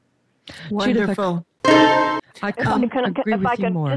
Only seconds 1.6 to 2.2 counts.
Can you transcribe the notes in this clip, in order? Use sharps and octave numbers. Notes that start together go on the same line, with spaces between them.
D#4 A4 C5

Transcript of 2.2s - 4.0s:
Judith, I, I couldn't can, agree if with I you can more.